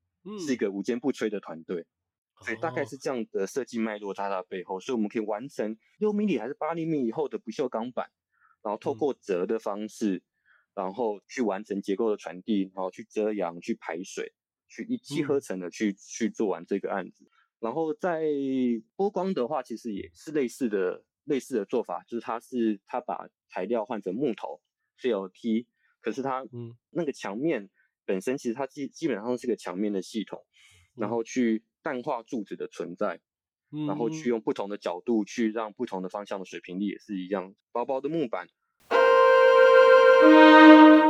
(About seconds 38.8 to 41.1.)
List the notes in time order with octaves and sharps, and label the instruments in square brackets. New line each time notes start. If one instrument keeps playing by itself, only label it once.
[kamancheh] A#4 C5
[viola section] D#4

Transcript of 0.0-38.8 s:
是一个无坚不摧的团队，嗯、所以大概是这样的设计脉络在它背后，所以我们可以完成六厘米还是八厘米以后的不锈钢板，然后透过折的方式，嗯、然后去完成结构的传递，然后去遮阳、去排水、去一气呵成的去、嗯、去做完这个案子。然后在波光的话，其实也是类似的类似的做法，就是它是它把材料换成木头 是有 T，可是它嗯。那个墙面。本身其实它基基本上是个墙面的系统，然后去淡化柱子的存在，嗯、然后去用不同的角度去让不同的方向的水平力也是一样，薄薄的木板，